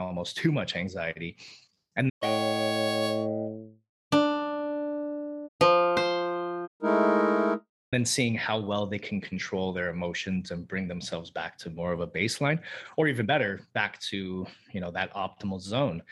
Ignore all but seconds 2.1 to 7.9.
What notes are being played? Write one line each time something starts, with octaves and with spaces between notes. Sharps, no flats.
A2 C#5 D#5 F#5 G5
D4
F3
C5
G#3 A3 D#4 E4 A#4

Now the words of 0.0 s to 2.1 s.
almost too much anxiety and